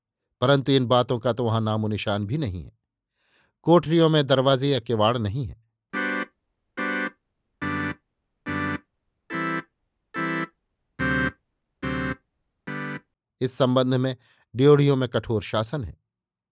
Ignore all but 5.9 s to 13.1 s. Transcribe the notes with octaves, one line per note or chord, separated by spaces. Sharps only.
G3 B3 D4 F#4 C5
G3 B3 D4 F#4 C5
F#2 D3 G3 B3 D4
F#2 D3 G3 B3 D4
E3 G3 C4 E4 A4
E3 G3 C4 E4 A4
D2 C3 F#3 C4 G4
D2 C3 F#3 C4 G4
D3 G3 B3